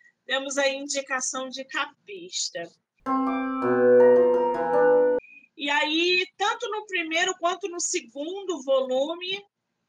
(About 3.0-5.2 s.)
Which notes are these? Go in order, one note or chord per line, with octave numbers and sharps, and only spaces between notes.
C4
D6
B2
A#5
F3
A#4
E3
D4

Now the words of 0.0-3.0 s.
Temos a indicação de capista.